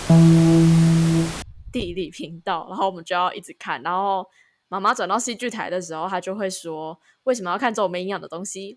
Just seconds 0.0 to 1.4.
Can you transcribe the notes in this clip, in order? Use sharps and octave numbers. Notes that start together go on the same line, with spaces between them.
E3